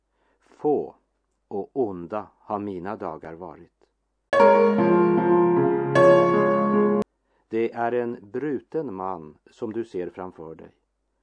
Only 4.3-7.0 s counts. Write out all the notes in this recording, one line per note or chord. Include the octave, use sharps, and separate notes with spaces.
C#5
G#3 A#4
F3
F3
C#3
F3 C#5
G#3
G#3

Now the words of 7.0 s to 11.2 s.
Det är en bruten man som du ser framför dig.